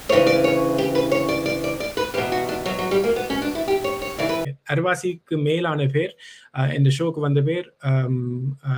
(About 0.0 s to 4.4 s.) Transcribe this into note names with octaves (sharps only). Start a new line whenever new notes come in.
D2 C#3 E3 C#5
D5
C#5
G4
B4
C#5
D5
D5
D5
D5
B4
E2 B2 G4
F#4
D4
F#3
F#3
G3
A#3
B3
C#4
D4
E4
G4
C#5
C#5
C#3 E3 D5
B4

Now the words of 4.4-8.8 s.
it. அருவாசிக்கு மேலான பேர் uh, இந்த ஷோக்கு வந்த பேர்